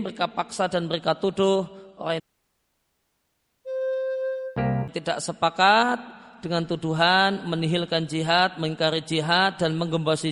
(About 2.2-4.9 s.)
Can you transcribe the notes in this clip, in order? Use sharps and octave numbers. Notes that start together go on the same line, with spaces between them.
C5
C2 A#3 G4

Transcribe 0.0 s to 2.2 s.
mereka paksa dan mereka tuduh orang